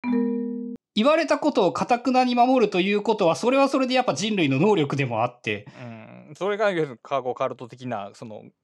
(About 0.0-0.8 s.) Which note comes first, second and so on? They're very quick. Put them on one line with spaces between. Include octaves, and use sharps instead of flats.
B3 G#3 A#4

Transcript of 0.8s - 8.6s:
言われたことを堅くなに守るということは、それはそれでやっぱ人類の能力でもあって、うん。それがカーゴカルト的な、その、